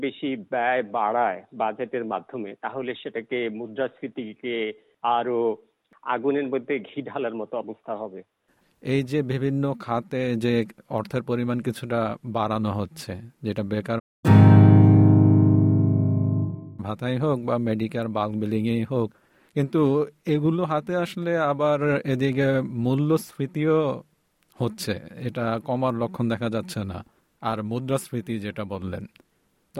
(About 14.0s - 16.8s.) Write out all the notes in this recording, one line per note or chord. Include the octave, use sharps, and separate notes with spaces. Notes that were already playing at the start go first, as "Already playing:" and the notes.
G#2 C3 D#3 F3 D#4